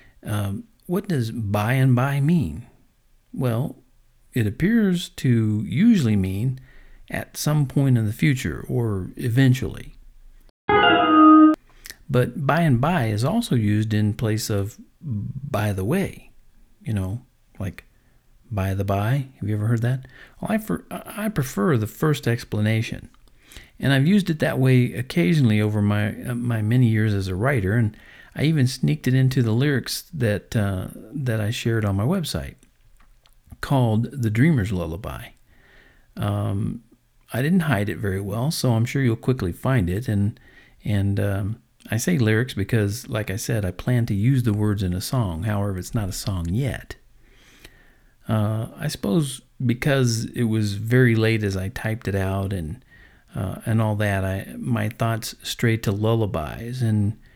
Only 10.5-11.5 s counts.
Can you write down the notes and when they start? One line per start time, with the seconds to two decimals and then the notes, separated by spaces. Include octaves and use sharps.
10.69 G#4
10.76 B4
10.83 F5
10.90 E4
10.96 D#4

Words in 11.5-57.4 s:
But by and by is also used in place of by the way, you know, like by the by. Have you ever heard that? Well, I, for, I prefer the first explanation. And I've used it that way occasionally over my, uh, my many years as a writer, and I even sneaked it into the lyrics that, uh, that I shared on my website called The Dreamer's Lullaby. Um, I didn't hide it very well, so I'm sure you'll quickly find it. And and um, I say lyrics because, like I said, I plan to use the words in a song. However, it's not a song yet. Uh, I suppose because it was very late as I typed it out and uh, and all that, I my thoughts strayed to lullabies and